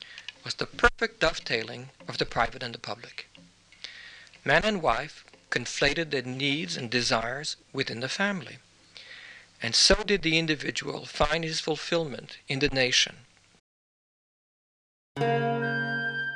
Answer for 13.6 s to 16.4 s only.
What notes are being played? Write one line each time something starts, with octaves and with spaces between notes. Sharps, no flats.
C#3 A#3
G6